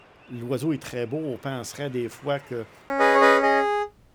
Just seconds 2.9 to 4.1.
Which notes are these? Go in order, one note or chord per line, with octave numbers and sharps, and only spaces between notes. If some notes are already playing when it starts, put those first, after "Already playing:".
Already playing: C#4
G#4 B4 D#5
C#5
C#4 B4 D#5
G#4 D#5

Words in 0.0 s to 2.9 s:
L'oiseau est très beau, on penserait des fois qu'il